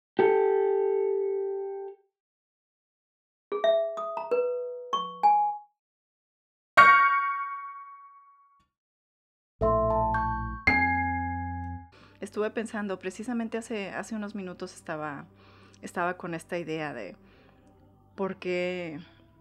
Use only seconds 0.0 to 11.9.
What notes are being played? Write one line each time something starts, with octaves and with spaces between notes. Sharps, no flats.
G4 A4
G#4
E5
D#6
A#5
B4
C#6
G#5
C#6 F6 G6 A#6 C#7
A#1 A2 A4 E5 C6
A5
C#6 G6
F2 C4 G#5 G#6 C7